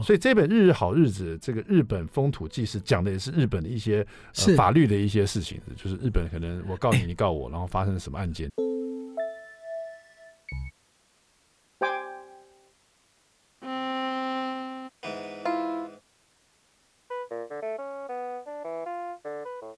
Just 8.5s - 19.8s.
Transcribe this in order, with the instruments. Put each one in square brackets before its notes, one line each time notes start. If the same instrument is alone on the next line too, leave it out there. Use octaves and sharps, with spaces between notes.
[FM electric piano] C4 A4
E5 A6
C2 C#7
[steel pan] G4 C5 G5 G#5 D6
[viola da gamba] C4
[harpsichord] G#2 E3 B3
[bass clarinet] E4 [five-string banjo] F4
[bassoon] B4
A#2
D3
A3
C#4
B3
D4
E3
F4
D3
B4
A2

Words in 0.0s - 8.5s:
所以这本《日日好日子》这个日本风土记事讲的也是日本的一些法律的一些事情，就是日本可能我告你，你告我，然后发生什么案件？